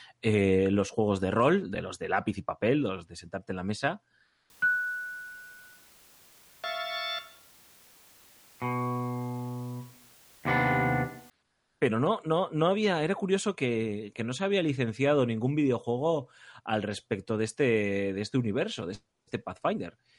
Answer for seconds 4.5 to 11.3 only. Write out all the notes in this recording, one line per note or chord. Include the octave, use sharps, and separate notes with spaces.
F#6
E5 F5 C#6 A6
B2
D#2 C3 B3 D4